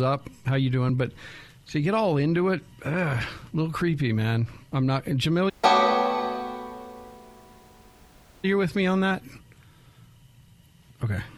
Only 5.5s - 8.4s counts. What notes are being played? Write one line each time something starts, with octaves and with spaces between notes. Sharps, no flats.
A3 B3 F#4 G4 C#5